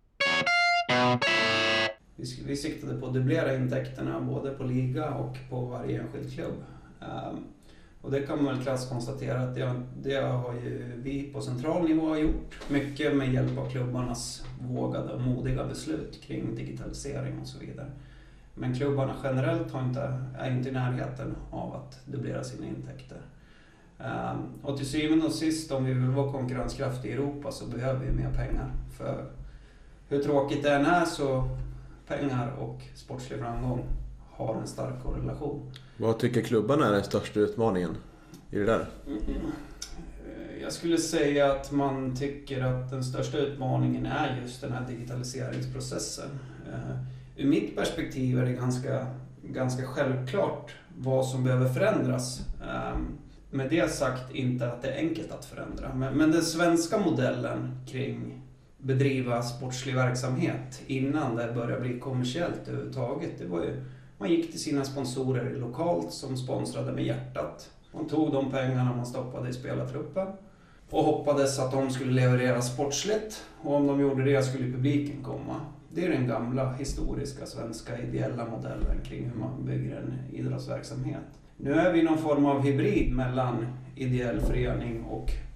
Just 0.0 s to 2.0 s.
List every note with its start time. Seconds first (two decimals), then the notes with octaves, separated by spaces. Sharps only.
0.21 E2 C#5
0.47 F5
0.89 B2
1.22 C#5 E5